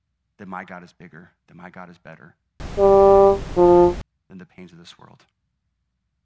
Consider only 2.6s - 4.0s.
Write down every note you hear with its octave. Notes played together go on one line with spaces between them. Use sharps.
G3
F3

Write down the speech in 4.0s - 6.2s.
than the pains of this world.